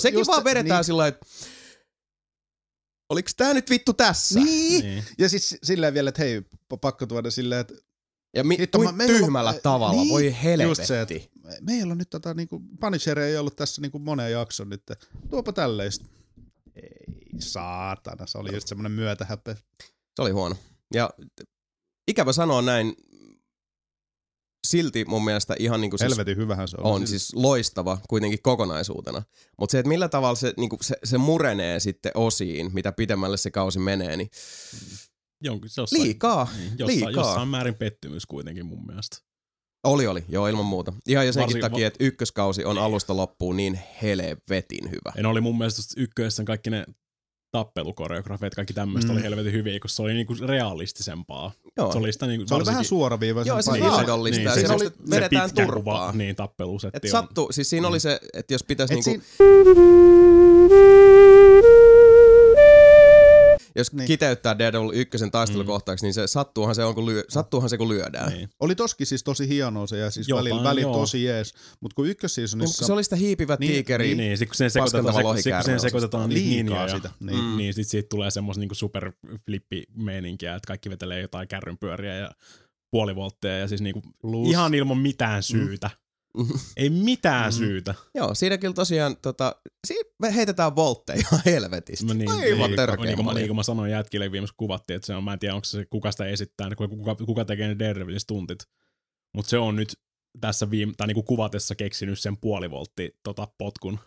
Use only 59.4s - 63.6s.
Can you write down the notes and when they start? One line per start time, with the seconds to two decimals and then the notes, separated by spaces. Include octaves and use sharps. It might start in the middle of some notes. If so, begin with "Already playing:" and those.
Already playing: G4
59.64 F#4
59.75 F4
60.69 G4
61.62 A#4
62.56 D5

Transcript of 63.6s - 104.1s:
jos niin. kiteyttää Daredevil ykkösen taistelukohtaaksi, niin se sattuuhan se on, kun lyö, sattuuhan se kun lyödään. Niin. Oli toskin siis tosi hienoa se ja siis Jotain, välillä, välillä joo. tosi jees. Mutta kun Niin, ykkösseasonissa kun se oli sitä hiipivä Niin, tiikeri. Niin, niin sit kun sen sekoitetaan, se, sit, kun sen sekoitetaan liikaa sitä. Mm. Niin. niin sit siitä tulee semmoista niinku superflippi-meininkiä, että kaikki vetelee jotain kärrynpyöriä ja puolivoltteja ja siis niinku ihan ilman mitään syytä. Mhm. Ei mitään Mm. syytä. Joo, siinä kyllä tosiaan, tota, siinä me heitetään voltteja ihan helvetisti. Mä niin, Aivan niin, törkeä niin, kuin, paljon. niin kuin mä sanoin jätkille viimeksi kuvattiin, että se on, mä en tiedä onko se kuka sitä esittää, kuka, kuka, kuka tekee ne stuntit. Mutta se on nyt tässä viime, tai niinku kuvatessa keksinyt sen puolivoltti tota, potkun.